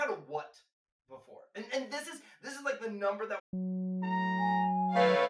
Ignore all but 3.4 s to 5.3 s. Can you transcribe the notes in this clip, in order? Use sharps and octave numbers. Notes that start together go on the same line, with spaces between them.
F#3
A2 A#5
G#5
D#3 A3 B4 C#5 F5